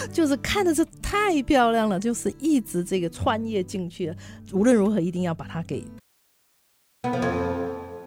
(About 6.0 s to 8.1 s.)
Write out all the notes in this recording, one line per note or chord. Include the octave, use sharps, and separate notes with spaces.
B3
F3
F2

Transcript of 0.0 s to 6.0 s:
就是看的是太漂亮了，就是一直这个穿越进去了。无论如何，一定要把它给。